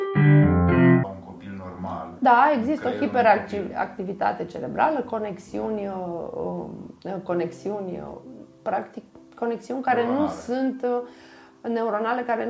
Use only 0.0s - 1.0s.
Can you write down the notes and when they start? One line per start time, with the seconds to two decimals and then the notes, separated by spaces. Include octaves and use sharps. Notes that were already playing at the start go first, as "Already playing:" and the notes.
Already playing: G4
0.15 D3 G3
0.42 F2
0.69 C3 F3